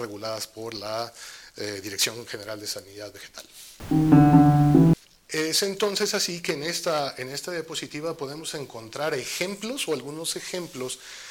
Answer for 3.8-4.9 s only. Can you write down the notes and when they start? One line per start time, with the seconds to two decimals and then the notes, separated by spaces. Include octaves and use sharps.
3.91 D#3
4.12 D3
4.33 D3
4.75 E3